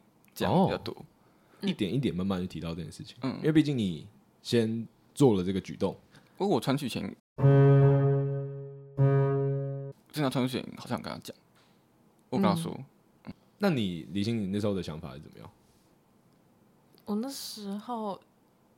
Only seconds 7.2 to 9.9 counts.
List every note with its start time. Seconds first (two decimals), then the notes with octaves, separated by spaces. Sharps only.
7.41 C#3
8.99 C#3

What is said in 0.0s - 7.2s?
这样比较多，一点一点慢慢去提到这件事情。嗯，因为毕竟你先做了这个举动。不过我穿去前，